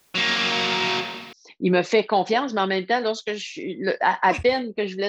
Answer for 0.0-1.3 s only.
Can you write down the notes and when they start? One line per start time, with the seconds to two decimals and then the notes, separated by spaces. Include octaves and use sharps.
0.15 F#3 A#3